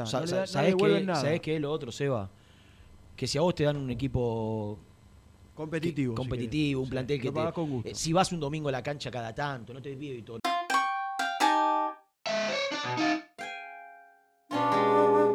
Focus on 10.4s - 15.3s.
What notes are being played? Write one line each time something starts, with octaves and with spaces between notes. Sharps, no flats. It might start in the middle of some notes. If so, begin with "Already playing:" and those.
F4
G5 C#6
F5 G5
D#4 G4 G#5 A5
G#3 E5
C5 C#5
D4 D5
B2
D#4 F4
F5 G5 G#5
B2 C#4 D4 F4
G#3 G4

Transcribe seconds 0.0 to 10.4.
no le, dan- no le ¿sabés devuelven qué- nada. ¿Sabés qué es lo otro, Seba? Que si a vos te dan un equipo Competitivo. que- competitivo, un plantel Sí, que te, pagás con gusto. eh, si vas un domingo a la cancha cada tanto, no te pido ir todos